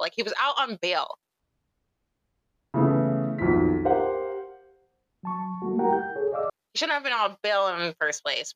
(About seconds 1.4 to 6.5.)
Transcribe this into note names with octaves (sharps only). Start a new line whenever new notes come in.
C#3 E3 A3 B3
B1 F2 D#3 B6
G4 A#4 C5 F5 F#5
F#3 A5 C#6
G3 A3 A#3 F#4
E4 G4 A#4 F#5 G5 A#5
G6
G#4 A4 C#5
D5 D#5 F5 D6 E6